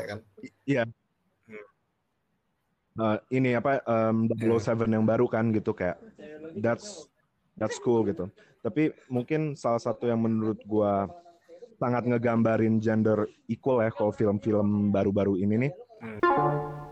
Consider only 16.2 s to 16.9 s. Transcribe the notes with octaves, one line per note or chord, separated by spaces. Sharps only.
F4
C#4
D3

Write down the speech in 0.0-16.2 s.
kan Iya. Hmm. Eh, ini apa um, 007 yang baru kan gitu kayak that's that's cool gitu. Tapi mungkin salah satu yang menurut gua sangat ngegambarin gender equal ya kalau film-film baru-baru ini nih Hmm.